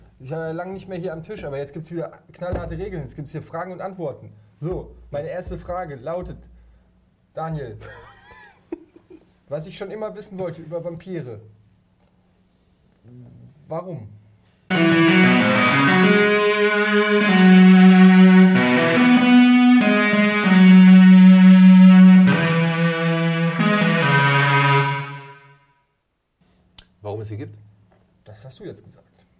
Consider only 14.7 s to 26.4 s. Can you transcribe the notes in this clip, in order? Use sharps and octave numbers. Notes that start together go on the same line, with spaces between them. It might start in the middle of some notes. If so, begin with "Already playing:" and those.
F#3
E3
E3
F#3
B2
G#2
B2
C#3
F#3
G#3
G#3
F#3
B2
E3
B3
B3
G#3
G#3
F#3
C#3
E3
G#3
E3
C#3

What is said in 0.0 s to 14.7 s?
ich war ja lange nicht mehr hier am Tisch, aber jetzt gibt es wieder knallharte Regeln. Jetzt gibt es hier Fragen und Antworten. So, meine erste Frage lautet: Daniel, was ich schon immer wissen wollte über Vampire. Warum?